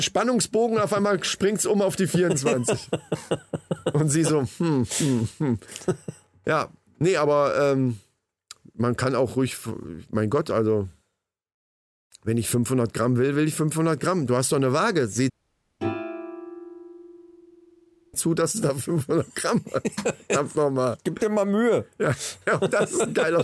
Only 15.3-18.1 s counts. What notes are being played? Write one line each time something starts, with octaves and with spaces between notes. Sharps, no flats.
E4 F4 G4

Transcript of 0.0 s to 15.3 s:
Spannungsbogen auf einmal springt's um auf die 24. und sie so, hm, hm, hm. Ja, nee, aber ähm, man kann auch ruhig, mein Gott, also wenn ich 500 Gramm will, will ich 500 Gramm. Du hast doch eine Waage. Seh